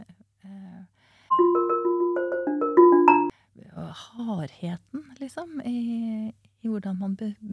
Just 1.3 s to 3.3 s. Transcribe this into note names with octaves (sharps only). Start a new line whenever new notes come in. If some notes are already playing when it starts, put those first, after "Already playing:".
Already playing: C6
F4
A#4
A#4
F4
F4
C5
C5
D4
A#4
F4
D4
D4 A#5